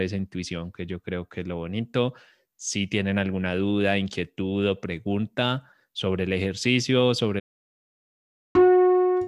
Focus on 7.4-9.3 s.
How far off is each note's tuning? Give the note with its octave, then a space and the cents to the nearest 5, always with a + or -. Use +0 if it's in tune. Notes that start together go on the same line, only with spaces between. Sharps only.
F#4 -25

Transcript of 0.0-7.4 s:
esa intuición, que yo creo que es lo bonito. Si tienen alguna duda, inquietud o pregunta, sobre el ejercicio, sobre